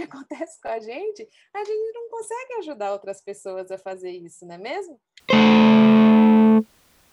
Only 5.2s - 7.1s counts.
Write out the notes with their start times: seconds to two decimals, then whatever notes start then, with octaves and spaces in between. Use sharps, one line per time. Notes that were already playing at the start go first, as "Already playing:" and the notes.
5.30 A3 C5